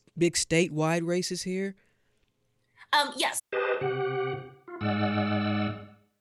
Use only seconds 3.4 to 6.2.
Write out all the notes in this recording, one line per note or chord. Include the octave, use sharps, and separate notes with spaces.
G4 G#4 B4 C5 D#5 A5
C3 G4 F#5
F4
G#2 G#3 D5 F#5 E6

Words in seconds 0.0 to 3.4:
big statewide races here? Um, yes.